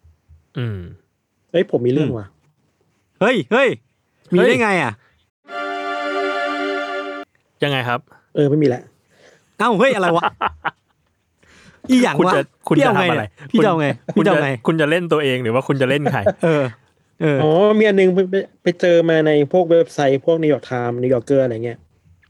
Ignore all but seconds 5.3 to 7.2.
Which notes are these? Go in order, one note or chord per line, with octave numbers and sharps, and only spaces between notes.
D4 G4 D5 F5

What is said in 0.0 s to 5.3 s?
อืมเฮ้ยผมมีเรื่องว่ะเฮ้ยเฮ้ยมีเฮ้ยได้ไงอะ